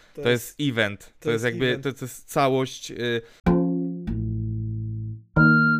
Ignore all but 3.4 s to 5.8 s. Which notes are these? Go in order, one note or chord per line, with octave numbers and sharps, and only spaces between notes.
F3 C#4
A1
D#3 A#3 F6